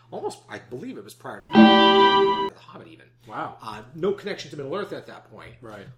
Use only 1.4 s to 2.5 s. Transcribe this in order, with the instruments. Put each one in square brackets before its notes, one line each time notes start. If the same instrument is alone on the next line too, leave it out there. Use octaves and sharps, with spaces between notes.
[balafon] A3 E4 D5 [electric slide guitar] G4 [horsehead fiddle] B5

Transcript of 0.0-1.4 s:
almost I believe it was prior